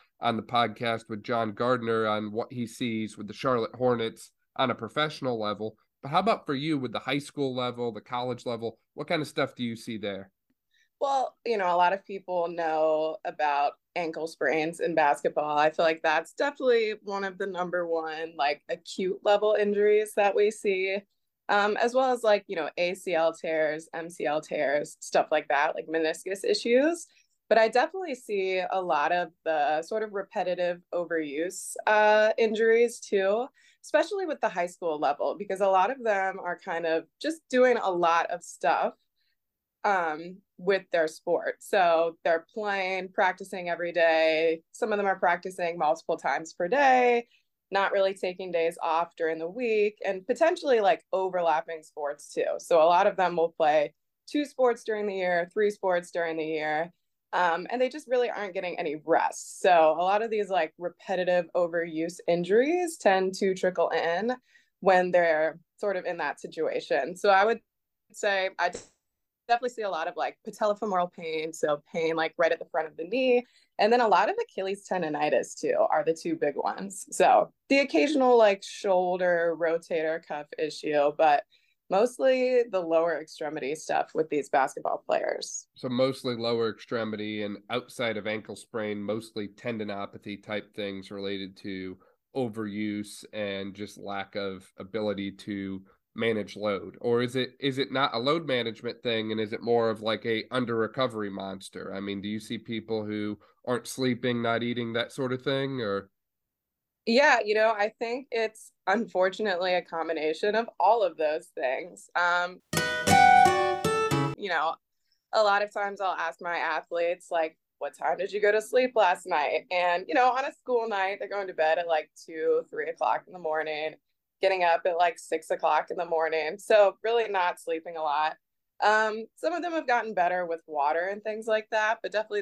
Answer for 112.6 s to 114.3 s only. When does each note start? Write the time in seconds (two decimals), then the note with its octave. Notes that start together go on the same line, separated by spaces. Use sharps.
112.73 B4 D#5
113.07 B4 D5 D#5 F#5 G5
113.45 F#4 D5
113.84 A4
114.11 C#3 E4